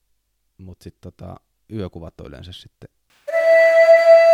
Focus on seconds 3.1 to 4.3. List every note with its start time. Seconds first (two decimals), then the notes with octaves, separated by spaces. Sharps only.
3.28 D5
3.32 E5
3.95 E5